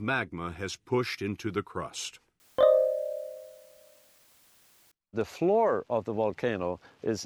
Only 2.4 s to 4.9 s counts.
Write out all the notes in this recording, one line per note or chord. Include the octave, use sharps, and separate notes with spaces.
C5 D5 D#5